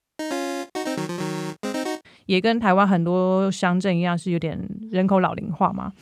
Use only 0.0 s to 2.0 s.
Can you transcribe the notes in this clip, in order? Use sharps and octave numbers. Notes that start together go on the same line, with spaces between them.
D#4
C#4 F4
D#4 F#4
C4 D#4
D#3 F#3
F3
D#3 F#3
G#3 C4
C4 D#4
D#4 F#4